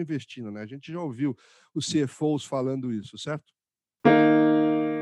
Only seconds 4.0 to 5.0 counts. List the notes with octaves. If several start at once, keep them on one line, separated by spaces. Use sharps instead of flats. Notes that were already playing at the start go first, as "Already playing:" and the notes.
D#3 A#3 D#4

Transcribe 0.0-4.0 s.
investindo, né? A gente já ouviu os CFOs falando isso, certo?